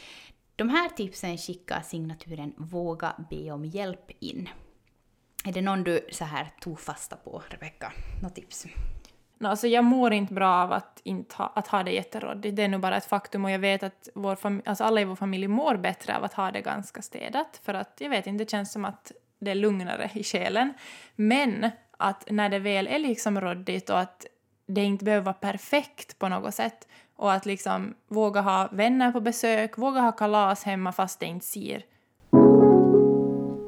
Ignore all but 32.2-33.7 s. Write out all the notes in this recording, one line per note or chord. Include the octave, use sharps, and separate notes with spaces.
C#3 G#3 B3 E4
G#4
A4
G#4
F#4
F#4
G#4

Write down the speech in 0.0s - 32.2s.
De här tipsen skickar signaturen Våga be om hjälp in. Är det någon du så här tog fasta på, Rebecka? Något tips? No, alltså jag mår inte bra av att, inte ha, att ha det jätteråddigt. Det är nog bara ett faktum och jag vet att vår alltså alla i vår familj mår bättre av att ha det ganska städat. För att jag vet inte, det känns som att det är lugnare i själen. Men att när det väl är liksom råddigt och att det inte behöver vara perfekt på något sätt och att liksom våga ha vänner på besök, våga ha kalas hemma fast det inte ser